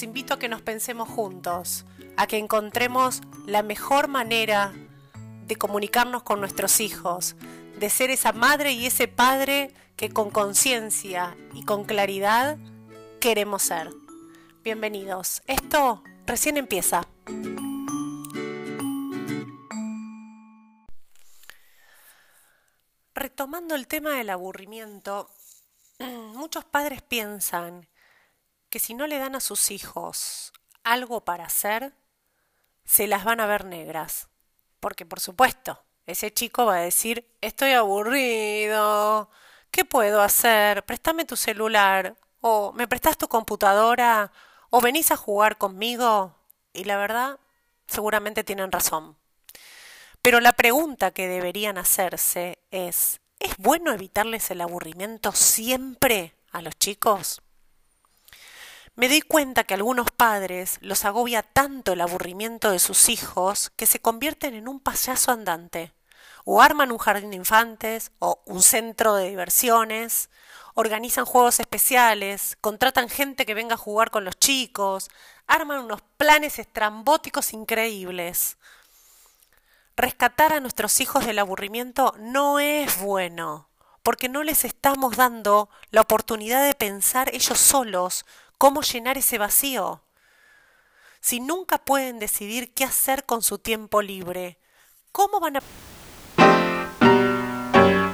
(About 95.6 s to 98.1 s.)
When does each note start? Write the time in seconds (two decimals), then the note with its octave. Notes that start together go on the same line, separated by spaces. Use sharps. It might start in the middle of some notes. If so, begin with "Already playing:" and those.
96.38 F3 A3 C4 D4 G4 D#5
97.01 B2 G3 A#5
97.74 F#2 G3 C#5 G5